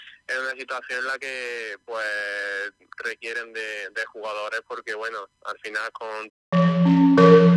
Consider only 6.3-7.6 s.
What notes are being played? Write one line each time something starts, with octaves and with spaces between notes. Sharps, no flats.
F3
C#4
F3 A#4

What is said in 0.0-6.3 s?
en una situación en la que pues requieren de, jugadores porque bueno al final con